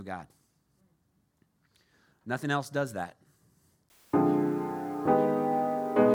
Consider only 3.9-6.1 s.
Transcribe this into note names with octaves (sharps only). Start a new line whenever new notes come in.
D3 F3 G#3 C4
D#3 G#3 B3 D#4 G4
B2 G#3 B3 D#4